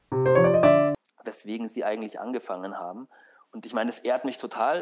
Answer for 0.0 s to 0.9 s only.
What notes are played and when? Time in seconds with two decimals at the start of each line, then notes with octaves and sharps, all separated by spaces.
0.12 C3
0.26 C5
0.35 F3 C#5
0.44 D5
0.54 D#5
0.63 D3 D5 E5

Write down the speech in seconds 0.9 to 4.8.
weswegen sie eigentlich angefangen haben. Und ich meine, es ehrt mich total.